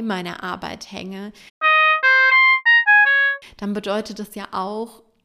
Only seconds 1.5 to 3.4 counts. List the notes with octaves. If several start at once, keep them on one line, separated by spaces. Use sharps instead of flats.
D#5
C5
C6
A#5
G#5
C#5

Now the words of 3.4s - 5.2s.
dann bedeutet das ja auch,